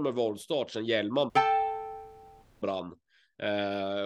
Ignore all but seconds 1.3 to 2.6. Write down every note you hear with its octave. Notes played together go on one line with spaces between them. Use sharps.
A4 G5 A5